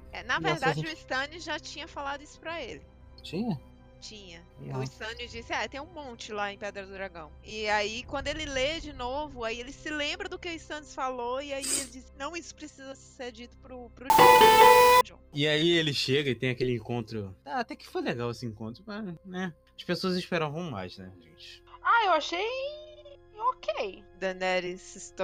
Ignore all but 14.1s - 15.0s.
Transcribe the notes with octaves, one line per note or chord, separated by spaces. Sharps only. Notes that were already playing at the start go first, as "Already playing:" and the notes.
Already playing: A5
B4
A4
B4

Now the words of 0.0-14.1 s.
É, na E verdade, essas- o Stannis já tinha falado isso pra ele. Tinha? Tinha. O Stannis disse, ah, tem um monte lá em Pedra do Dragão. E aí, quando ele lê de novo, aí ele se lembra do que o Stannis falou, e aí ele diz, não, isso precisa ser dito pro, pro